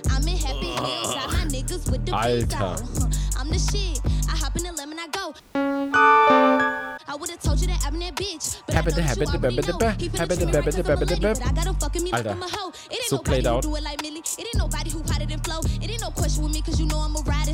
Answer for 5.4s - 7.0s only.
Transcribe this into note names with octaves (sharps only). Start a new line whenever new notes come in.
C#4
A4 D6 D#6 F#6
C4 D5
G#6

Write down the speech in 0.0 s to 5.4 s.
I'm in happy hills, got my niggas with the beats out. I'm the shit. I hop in the lemon, I go.